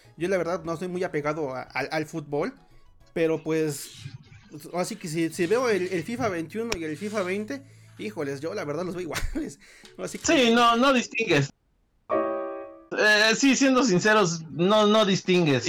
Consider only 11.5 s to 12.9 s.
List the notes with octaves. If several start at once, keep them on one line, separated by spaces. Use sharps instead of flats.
E4 G4 C#5 D#5 C#6 D6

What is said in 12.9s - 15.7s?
Eh, sí, siendo sinceros, no, no distingues.